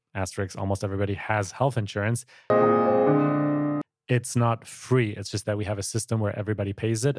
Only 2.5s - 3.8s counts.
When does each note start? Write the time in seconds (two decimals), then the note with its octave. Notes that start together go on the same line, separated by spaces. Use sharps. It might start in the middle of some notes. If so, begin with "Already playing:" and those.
Already playing: A#2 G#3 C4 D#5
2.62 A#2
2.84 G#3 C4
3.06 D3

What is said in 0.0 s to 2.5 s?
asterisk, almost everybody has health insurance,